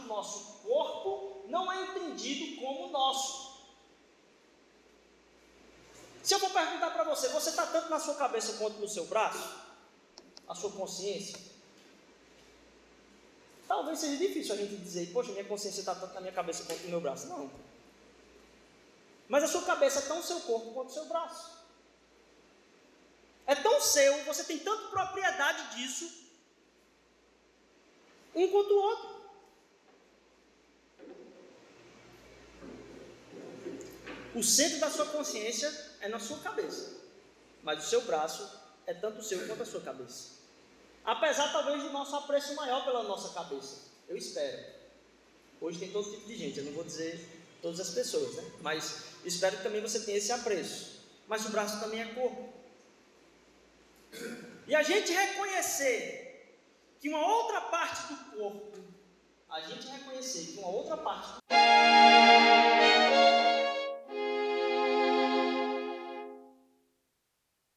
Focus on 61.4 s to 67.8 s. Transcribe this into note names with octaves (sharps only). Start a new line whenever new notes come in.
A#3 D#4 G#4 F5 G#5
D#5 F#5
C#5 F5
C#5
C4 F4 G#4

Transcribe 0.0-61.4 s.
nosso corpo não é entendido como nosso. Se eu for perguntar para você, você está tanto na sua cabeça quanto no seu braço? A sua consciência? Talvez seja difícil a gente dizer, poxa, minha consciência está tanto na minha cabeça quanto no meu braço. Não. Mas a sua cabeça é tão seu corpo quanto o seu braço. É tão seu, você tem tanta propriedade disso, um quanto o outro. O centro da sua consciência é na sua cabeça, mas o seu braço é tanto seu quanto a sua cabeça. Apesar talvez do nosso apreço maior pela nossa cabeça, eu espero. Hoje tem todo tipo de gente, eu não vou dizer todas as pessoas, né? Mas espero que também você tenha esse apreço. Mas o braço também é corpo. E a gente reconhecer que uma outra parte do corpo, a gente reconhecer que uma outra parte